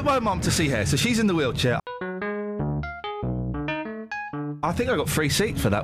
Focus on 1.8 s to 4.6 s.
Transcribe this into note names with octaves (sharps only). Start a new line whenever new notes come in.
B4
F#3
G#3
D2
F5
G#4
B1
D3
D#4
A3
G#5
D3